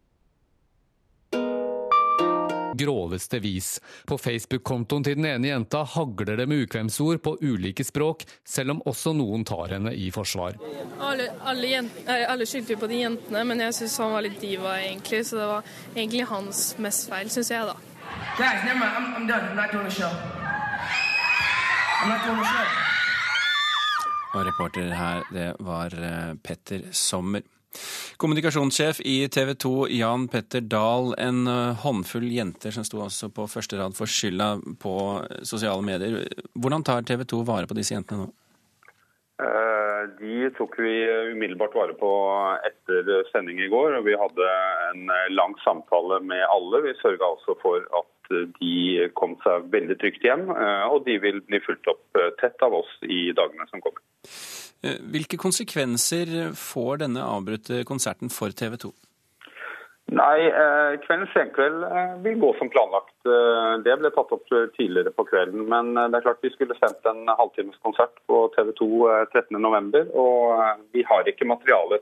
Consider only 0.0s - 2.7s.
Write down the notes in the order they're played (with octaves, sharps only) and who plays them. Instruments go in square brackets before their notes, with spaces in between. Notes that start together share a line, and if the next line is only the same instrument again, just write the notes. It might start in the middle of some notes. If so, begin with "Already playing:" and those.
[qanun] G#3 B3 A#4
[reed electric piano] D6
[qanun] F3 D#4 A#5
A#4